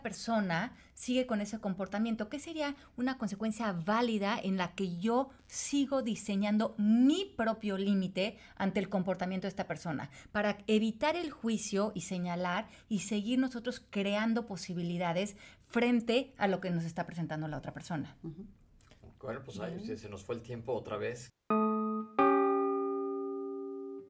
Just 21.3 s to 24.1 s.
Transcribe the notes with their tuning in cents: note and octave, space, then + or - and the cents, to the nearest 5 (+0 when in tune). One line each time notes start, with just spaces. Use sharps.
A3 -20 D#6 +0
C#4 +0 G4 +0 D#6 -45